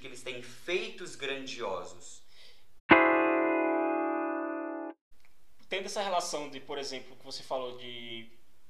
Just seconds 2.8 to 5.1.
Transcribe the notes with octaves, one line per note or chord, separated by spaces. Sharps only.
D4 E4 F#4 G#4 C5 E5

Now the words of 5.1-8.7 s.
Tendo essa relação de, por exemplo, que você falou de